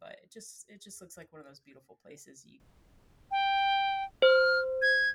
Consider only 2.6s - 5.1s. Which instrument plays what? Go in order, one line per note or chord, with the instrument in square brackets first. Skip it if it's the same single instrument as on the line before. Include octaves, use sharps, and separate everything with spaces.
[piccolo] G5
[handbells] C5 [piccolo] F6
[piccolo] G#6